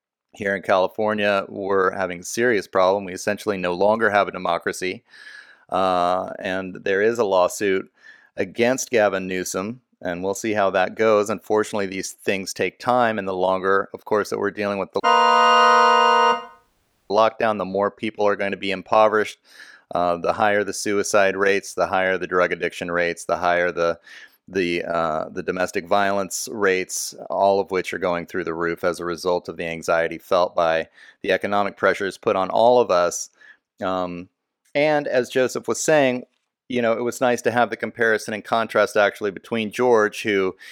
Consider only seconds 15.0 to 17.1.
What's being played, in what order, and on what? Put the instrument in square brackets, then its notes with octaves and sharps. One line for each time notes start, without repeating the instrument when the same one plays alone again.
[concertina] A#3 A#4 B4 D#5 C6 F6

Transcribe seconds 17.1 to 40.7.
lockdown, the more people are going to be impoverished uh, the higher the suicide rates, the higher the drug addiction rates, the higher the the uh, the domestic violence rates, all of which are going through the roof as a result of the anxiety felt by the economic pressures put on all of us. Um, and as Joseph was saying, you know, it was nice to have the comparison and contrast actually between George, who,